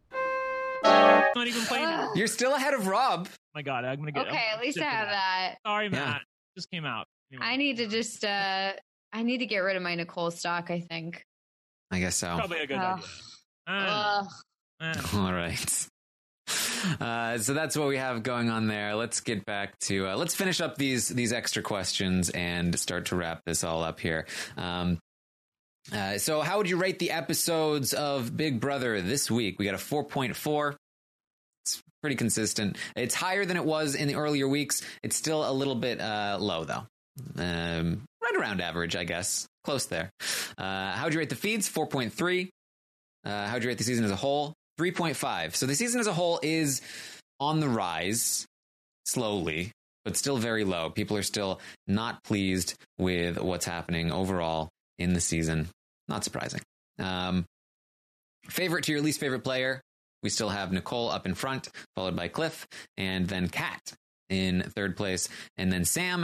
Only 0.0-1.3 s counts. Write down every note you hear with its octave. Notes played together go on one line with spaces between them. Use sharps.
C5
G2 A3 D4 G4 C#5 D#5 E5 G#5